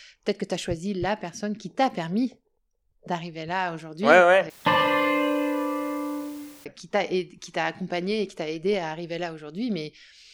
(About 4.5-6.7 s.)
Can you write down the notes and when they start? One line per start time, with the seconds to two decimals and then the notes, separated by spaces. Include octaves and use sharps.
4.66 D4 B4 C5 D5